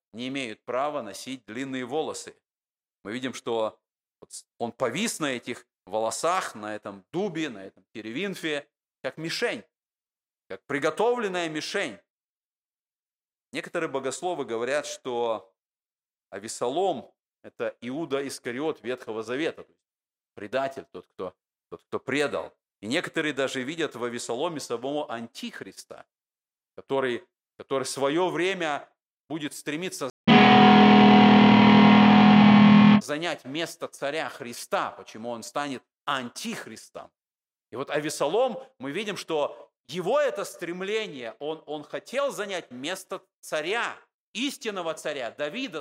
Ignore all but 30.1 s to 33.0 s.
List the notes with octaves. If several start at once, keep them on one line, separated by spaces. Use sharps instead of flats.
G#3 B3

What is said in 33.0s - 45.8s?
занять место царя Христа, почему он станет антихристом. И вот Авесолом, мы видим, что его это стремление, он, он хотел занять место царя, истинного царя, Давида,